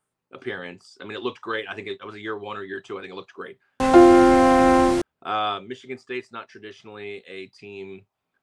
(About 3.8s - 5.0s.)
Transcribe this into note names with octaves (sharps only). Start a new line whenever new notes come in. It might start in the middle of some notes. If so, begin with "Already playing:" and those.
Already playing: C4
F4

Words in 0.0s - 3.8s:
appearance. I mean, it looked great. I think it, it was a year one or year two. I think it looked great.